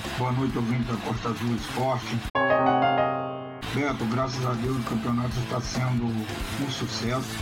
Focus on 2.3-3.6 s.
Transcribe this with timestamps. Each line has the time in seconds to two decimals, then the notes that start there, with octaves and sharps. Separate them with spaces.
2.35 C3 C#5
2.50 D#5
2.59 C3
2.66 F#5
2.82 C3 F5
2.98 D#5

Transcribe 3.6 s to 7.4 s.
Beto, graças a Deus o campeonato está sendo um sucesso.